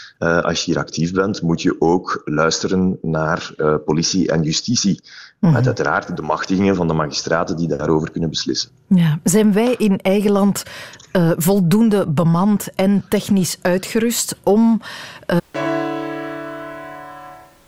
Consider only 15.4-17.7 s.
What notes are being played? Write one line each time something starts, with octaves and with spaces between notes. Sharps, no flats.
D3 E4 C#5 E5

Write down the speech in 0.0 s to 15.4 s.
Eh, als je hier actief bent, moet je ook luisteren naar eh, politie en justitie. Met uiteraard de machtigingen van de magistraten die daarover kunnen beslissen. Ja. Zijn wij in eigen land voldoende bemand en technisch uitgerust om